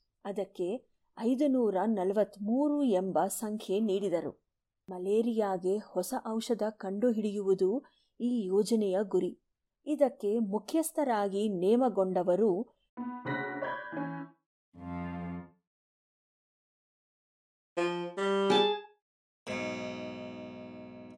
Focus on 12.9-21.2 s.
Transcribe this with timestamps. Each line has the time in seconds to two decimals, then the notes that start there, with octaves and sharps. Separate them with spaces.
12.97 B3
13.25 D2 C#3 C5 F#6 A#6 B6
13.62 C#5 D5 B5 G6 G#6
13.92 E3 C#4
14.78 F2 F3
17.77 F3
18.18 G3
18.50 G#4 A5
19.47 B1 G#2